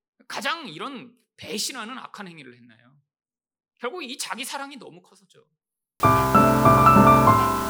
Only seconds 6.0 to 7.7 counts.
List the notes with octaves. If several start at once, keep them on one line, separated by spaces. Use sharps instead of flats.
C2 D6
C3 A3 D4 E6
C2 D6
D6
E6
C3 A3 D4
D6
C2 C6